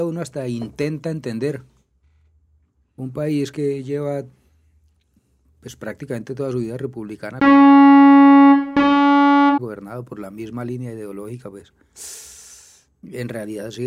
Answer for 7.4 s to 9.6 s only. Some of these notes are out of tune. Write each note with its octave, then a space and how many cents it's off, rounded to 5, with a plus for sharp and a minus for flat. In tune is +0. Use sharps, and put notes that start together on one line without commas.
C#4 +10
C#4 +40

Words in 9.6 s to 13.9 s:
gobernado por la misma línea ideológica, pues en realidad sí